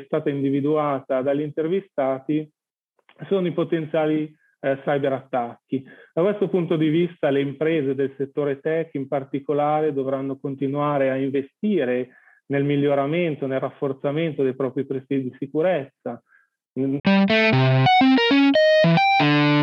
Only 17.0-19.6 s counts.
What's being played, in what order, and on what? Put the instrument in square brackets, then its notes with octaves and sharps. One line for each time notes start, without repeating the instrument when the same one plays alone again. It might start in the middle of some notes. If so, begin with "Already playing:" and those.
[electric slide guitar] G3
A3
C3
F#5
C4
A#4
C#4
D#5
E3
G5
D3